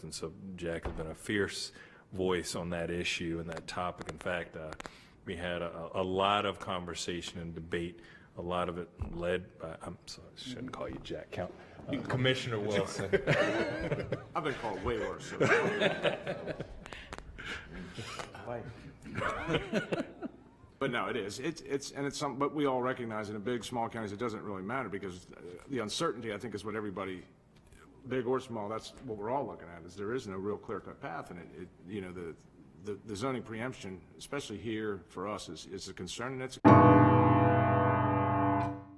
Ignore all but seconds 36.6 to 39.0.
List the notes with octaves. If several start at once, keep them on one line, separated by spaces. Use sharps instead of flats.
A#1 G2 B2 D#3 G#3 C#6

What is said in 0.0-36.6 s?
And so Jack has been a fierce voice on that issue and that topic. In fact, uh, We had a, a lot of conversation and debate, a lot of it led by, I'm sorry, I shouldn't call you Jack, Count, uh, Commissioner Wilson. I've been called way worse. But no, it is. It's, it's, and it's some, but we all recognize in a big, small counties, it doesn't really matter because uh, the uncertainty, I think, is what everybody, big or small, that's what we're all looking at, is there is no real clear-cut path. And it, it, you know, the, the the zoning preemption, especially here for us, is, is a concern, and it's a